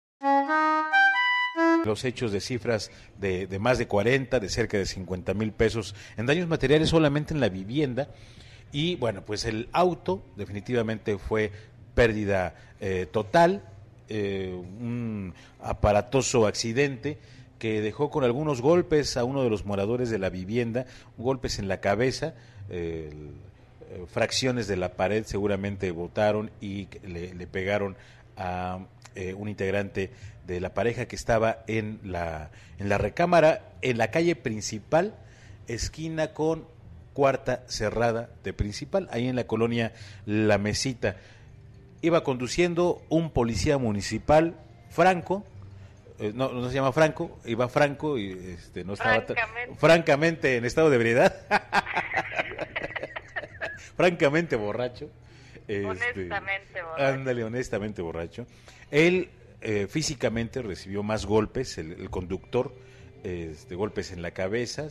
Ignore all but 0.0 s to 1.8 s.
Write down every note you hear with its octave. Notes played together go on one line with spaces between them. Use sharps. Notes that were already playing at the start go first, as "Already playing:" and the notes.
C#4
D#4
G5
B5
E4